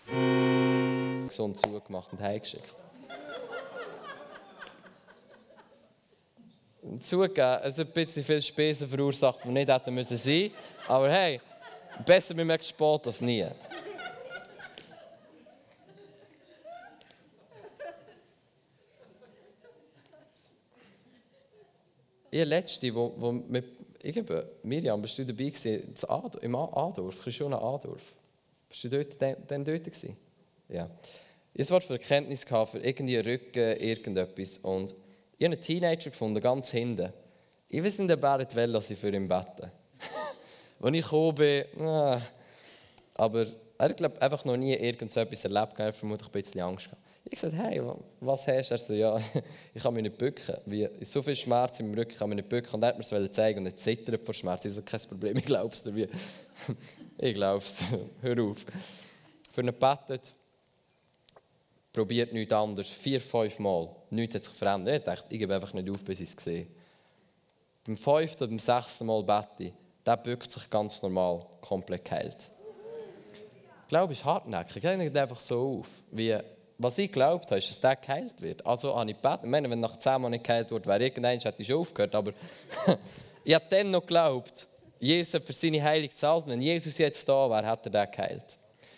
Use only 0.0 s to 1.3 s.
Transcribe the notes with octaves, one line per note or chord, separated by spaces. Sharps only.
C3 F#4 A#4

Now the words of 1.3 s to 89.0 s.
gesund zugemacht und heimgeschickt. zugeben, es hat ein bisschen viel Spesen verursacht, die nicht hätten müssen. Aber hey, besser mit einem Sport als nie. Ihr letzte, wo, wo mit, ich glaube, Miriam, bist du dabei gewesen, im Adorf, Christiane Adorf? Bist du dort, dann, dort gewesen? Ja. Ich hatte für Erkenntnis für irgendwie Rücken, irgendetwas. Und ich habe einen Teenager gefunden, ganz hinten. Ich weiß nicht, ob er will, dass ich für ihn bete. Als ich gekommen bin, ah, aber er hat glaub, einfach noch nie irgendetwas erlebt, er hat vermutlich ein bisschen Angst gehabt. Ich gesagt, hey, was hast du? Er so, ja, ich kann mich nicht bücken. Wie, so viel Schmerz im Rücken, ich kann mich nicht bücken. Und er hat mir es zeigen und er zittert vor Schmerz. Ich so, kein Problem, ich glaube es dir. ich glaube es dir. Hör auf. Für ihn gebetet, probiert nichts anderes. Vier, fünf Mal. Nichts hat sich verändert. Ich dachte, ich gebe einfach nicht auf, bis ich es sehe. Beim fünften oder sechsten Mal bete der bückt sich ganz normal, komplett geheilt. Ich glaube, ist hartnäckig. Ich gehe einfach so auf. Wie, was ich glaubt habe, ist, dass der geheilt wird. Also habe ich gebetet. Ich meine, wenn nach zehn Monaten nicht geheilt wird, wäre irgendwann hätte ich schon aufgehört. Aber ich habe dann noch geglaubt, Jesus hat für seine Heilung gezahlt. Wenn Jesus jetzt da wäre, hätte er den geheilt.